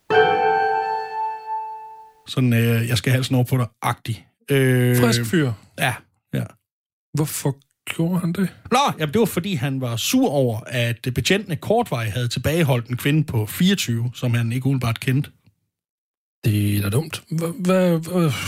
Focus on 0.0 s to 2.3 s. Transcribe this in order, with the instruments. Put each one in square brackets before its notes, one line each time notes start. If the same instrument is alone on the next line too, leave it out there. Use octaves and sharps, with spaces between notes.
[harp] A4 F#5 G5 [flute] A5